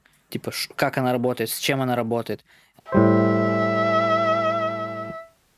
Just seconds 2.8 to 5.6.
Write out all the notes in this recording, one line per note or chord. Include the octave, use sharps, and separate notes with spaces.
A2 G3 C5 E5